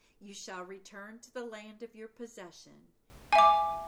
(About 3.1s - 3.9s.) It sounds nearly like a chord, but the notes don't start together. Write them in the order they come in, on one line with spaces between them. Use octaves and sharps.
G#5 E5 D6